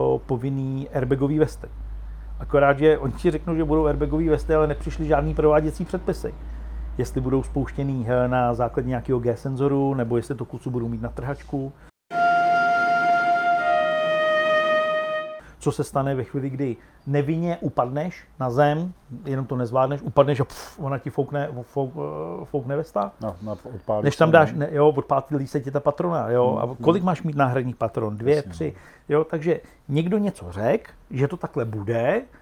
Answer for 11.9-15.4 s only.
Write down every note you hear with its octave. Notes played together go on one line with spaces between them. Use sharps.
F5
D#5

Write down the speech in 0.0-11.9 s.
povinný airbagový vesty. Akorát, že oni ti řeknou, že budou airbagový vesty, ale nepřišly žádný prováděcí předpisy. Jestli budou spouštěný na základě nějakého G-senzoru, nebo jestli to kluci budou mít na trhačku,